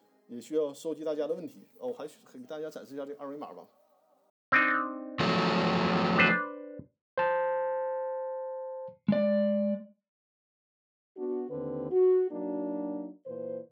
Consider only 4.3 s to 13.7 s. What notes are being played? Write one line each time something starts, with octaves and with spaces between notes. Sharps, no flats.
C4 D4 D#4
F3 F#3 A3
D4 B4 C5
C5 A5
G#3 D5
B3 D4 F#4
D#2 D3 C4 B4
F#4
F#3 A#3 D4 D#4 F#4
A#2 E3 B4 C5